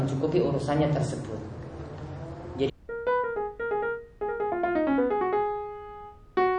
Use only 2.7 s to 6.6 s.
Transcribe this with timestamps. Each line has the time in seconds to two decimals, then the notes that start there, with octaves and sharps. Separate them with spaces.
2.89 A#4
3.07 B4
3.23 A#4
3.36 G#4
3.59 A#4
3.71 G#4
3.82 A#4
4.21 G#4
4.28 A#4
4.40 G#4
4.52 F4
4.63 F4
4.75 D#4
4.87 C#4
4.98 B3
5.10 G#4
5.21 F#4
5.33 G#4
6.37 F#4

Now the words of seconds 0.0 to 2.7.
mencukupi urusannya tersebut jadi